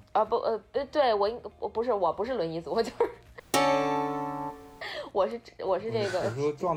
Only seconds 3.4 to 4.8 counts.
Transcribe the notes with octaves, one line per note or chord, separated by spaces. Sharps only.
D3 C#4 A4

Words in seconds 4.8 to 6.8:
我是我是这个